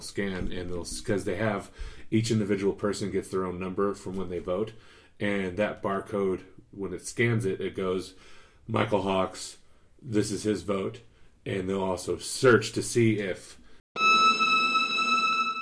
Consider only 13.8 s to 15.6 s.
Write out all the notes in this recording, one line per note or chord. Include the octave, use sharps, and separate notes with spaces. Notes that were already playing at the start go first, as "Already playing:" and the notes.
E6
E6
E6